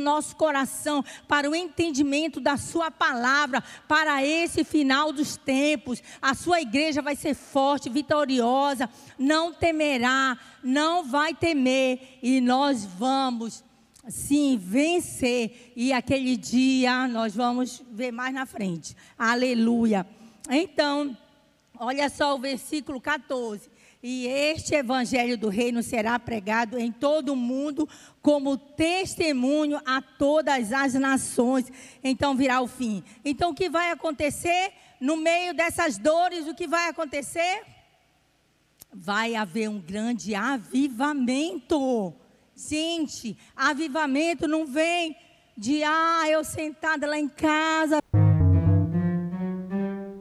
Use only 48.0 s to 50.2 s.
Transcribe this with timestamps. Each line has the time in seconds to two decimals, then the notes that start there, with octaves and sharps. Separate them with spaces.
48.14 G#2 D#3
48.40 F#2
48.53 E3
48.66 G2
48.93 F3
49.31 F#3
49.71 G3